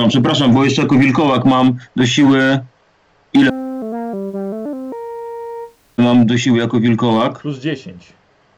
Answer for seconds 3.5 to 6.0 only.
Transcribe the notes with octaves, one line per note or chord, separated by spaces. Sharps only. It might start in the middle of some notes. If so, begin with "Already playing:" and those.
Already playing: C4
A3
A#3
G3
G3
A3
D4
C4
A#4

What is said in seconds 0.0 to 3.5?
mam, przepraszam, bo jeszcze jako wilkołak mam do siły... Ile